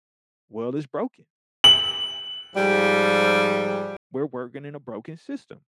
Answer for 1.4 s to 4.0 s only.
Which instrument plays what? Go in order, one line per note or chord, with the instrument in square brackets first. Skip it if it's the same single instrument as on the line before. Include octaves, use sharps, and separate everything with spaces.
[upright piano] F#7
[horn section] G#2 F3 G3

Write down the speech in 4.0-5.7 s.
We're working in a broken system.